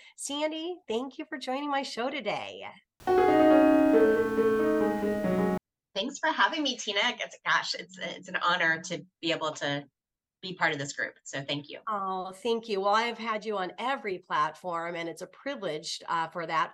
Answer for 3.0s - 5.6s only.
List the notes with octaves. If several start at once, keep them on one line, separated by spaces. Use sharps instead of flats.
F#4
G#4
D#4
D#4
C#4
A3
A3
A3
D#4
G#3
G#3
F#3
G#3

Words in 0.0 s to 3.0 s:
Sandi, thank you for joining my show today.